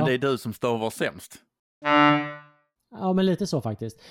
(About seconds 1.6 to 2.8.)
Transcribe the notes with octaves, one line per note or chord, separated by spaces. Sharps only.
D3